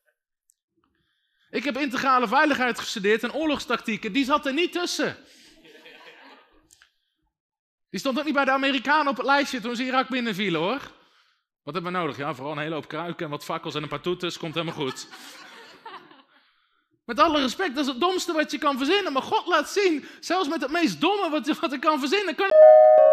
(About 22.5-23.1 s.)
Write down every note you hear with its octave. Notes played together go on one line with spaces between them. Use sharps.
D#5
F#5
D#5
C#5